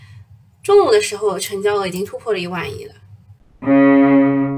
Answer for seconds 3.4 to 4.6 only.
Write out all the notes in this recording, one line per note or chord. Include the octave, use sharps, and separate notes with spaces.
C#3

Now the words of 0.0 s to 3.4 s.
中午的时候成交额已经突破了一万亿了，